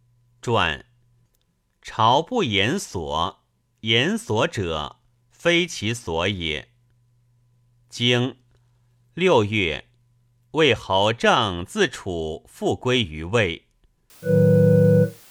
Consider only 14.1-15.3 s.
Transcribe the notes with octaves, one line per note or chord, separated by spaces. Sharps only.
A2 D#3 F#3 B4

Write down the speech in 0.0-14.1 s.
传朝不言所，言所者非其所也。经六月，魏侯正自楚复归于魏。